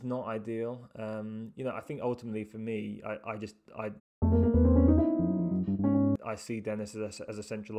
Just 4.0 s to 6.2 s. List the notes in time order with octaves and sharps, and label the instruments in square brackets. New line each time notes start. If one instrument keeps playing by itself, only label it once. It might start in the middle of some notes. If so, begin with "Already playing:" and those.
[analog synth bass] F2 [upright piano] A3
[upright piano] A#3
A#3
[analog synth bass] E2 [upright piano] B3
[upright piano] C4
C#4
D#4
E4
[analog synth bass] F2
F#2
F2
F#2
G2
G2
[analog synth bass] G#2 [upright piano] C#4
[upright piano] C#4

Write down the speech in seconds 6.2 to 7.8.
I see Dennis as a, as a central